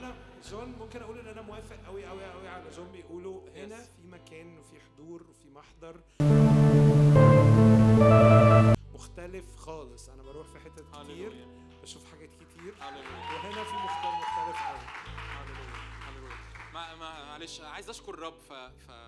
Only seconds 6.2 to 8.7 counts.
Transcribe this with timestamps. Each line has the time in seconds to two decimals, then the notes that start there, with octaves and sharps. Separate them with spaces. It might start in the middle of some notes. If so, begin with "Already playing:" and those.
Already playing: D3
6.30 A3
6.50 D3
6.73 D3
6.94 D3
7.15 A2 C5
7.36 A2
7.58 A3
7.79 A2
8.00 A2 D5
8.11 E5
8.20 A2 D5
8.30 E5
8.41 A2 D5
8.51 E5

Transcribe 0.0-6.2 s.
أنا جون ممكن أقول إن أنا موافق قوي قوي قوي على جون بيقولوا هنا في مكان وفي حضور وفي محضر